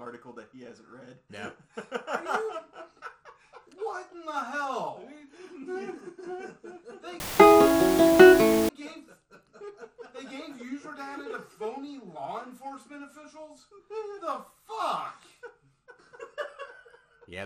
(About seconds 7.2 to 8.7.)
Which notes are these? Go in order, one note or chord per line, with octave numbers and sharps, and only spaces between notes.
E4 G#4
C#4
F#3
E4
C#4 F#4
A3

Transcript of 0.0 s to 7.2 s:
article that he hasn't read. Yeah. Are you? What in the hell? they